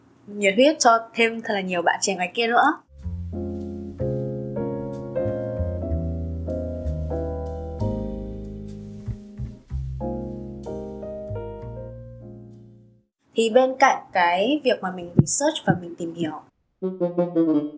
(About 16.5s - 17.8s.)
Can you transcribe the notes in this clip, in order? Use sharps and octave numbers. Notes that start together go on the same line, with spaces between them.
F#3
F3
F3
E3
D#3
D3